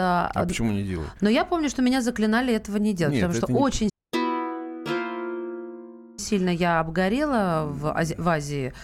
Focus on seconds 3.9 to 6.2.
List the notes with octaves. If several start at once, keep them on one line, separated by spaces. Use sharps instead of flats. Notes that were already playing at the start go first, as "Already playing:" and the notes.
B3 E4 F#4
A#3 E4 F4 C5